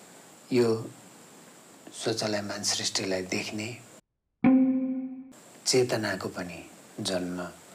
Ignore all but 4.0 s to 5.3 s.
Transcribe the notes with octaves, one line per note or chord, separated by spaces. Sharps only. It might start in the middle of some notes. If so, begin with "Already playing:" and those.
B3 C4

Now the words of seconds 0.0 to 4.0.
यो स्वचलयमान सृष्टिलाई देख्ने